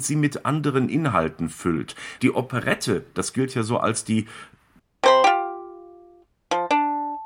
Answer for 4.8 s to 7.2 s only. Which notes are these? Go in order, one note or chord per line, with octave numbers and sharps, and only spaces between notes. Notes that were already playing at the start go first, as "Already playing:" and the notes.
C3 C5 B5
F4 G4
F3
D4